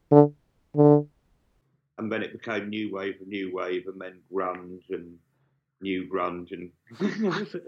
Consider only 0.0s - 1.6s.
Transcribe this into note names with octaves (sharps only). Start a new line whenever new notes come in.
D3
D3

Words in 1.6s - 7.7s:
And then it became new wave and new wave, and then grunge and new grunge and